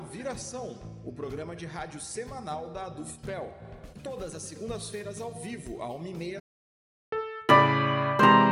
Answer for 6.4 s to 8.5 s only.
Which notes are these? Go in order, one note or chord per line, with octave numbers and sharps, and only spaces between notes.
A4
A2 C#3 D5 B5
C3 E3 G#3 C5 A#5